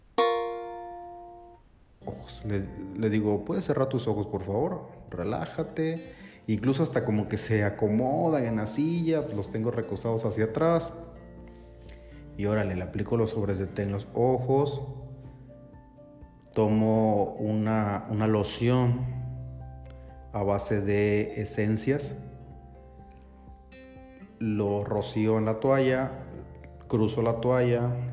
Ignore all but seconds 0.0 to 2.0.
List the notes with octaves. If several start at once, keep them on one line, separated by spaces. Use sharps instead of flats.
F4 A#4 C#6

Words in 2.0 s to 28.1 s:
ojos. Le, digo, ¿puedes cerrar tus ojos, por favor? Relájate. Incluso hasta como que se acomodan en la silla, los tengo recostados hacia atrás. Y órale, le aplico los sobres de té en los ojos. Tomo una, una loción a base de esencias. Lo rocío en la toalla, cruzo la toalla,